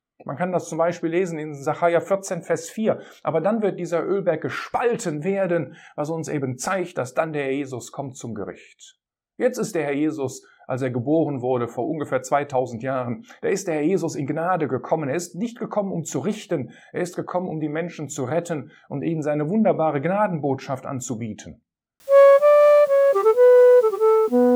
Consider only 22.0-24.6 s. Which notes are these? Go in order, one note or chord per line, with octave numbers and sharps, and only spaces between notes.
C#5
D5
C#5
G4
A4
B4
A4
G4
A4
B3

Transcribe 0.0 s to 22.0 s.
Man kann das zum Beispiel lesen in Sacharja 14, Vers 4. Aber dann wird dieser Ölberg gespalten werden, was uns eben zeigt, dass dann der Jesus kommt zum Gericht. Jetzt ist der Herr Jesus als er geboren wurde vor ungefähr 2000 Jahren. Da ist der Herr Jesus in Gnade gekommen. Er ist nicht gekommen, um zu richten. Er ist gekommen, um die Menschen zu retten und ihnen seine wunderbare Gnadenbotschaft anzubieten.